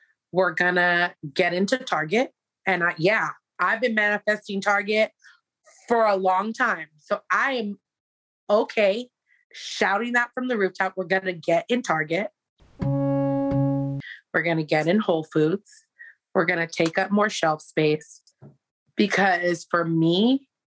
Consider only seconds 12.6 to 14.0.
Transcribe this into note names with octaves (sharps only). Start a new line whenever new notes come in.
C#3 C#4
C#3